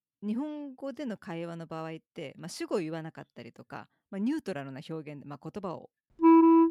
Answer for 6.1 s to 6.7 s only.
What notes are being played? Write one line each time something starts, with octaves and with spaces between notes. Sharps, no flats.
E4
E4